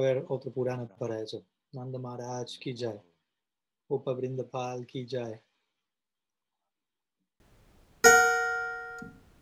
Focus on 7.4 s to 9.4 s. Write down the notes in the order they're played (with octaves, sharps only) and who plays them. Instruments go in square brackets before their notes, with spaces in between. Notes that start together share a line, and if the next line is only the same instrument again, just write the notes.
[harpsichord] A#4 F#5